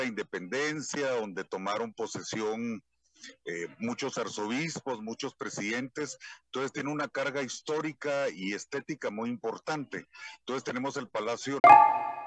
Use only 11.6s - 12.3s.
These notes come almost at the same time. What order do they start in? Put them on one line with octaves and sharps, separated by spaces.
F5 D6 G#5 A5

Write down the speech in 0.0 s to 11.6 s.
de independencia, donde tomaron posesión eh, muchos arzobispos, muchos presidentes, entonces tiene una carga histórica y estética muy importante. Entonces tenemos el Palacio